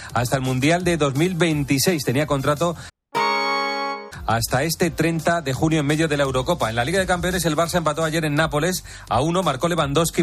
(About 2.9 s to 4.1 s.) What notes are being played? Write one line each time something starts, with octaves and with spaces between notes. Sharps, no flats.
G#3 C#4 A#4 C#6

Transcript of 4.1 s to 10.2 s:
hasta este 30 de junio en medio de la Eurocopa. En la Liga de Campeones el Barça empató ayer en Nápoles a uno, marcó Lewandowski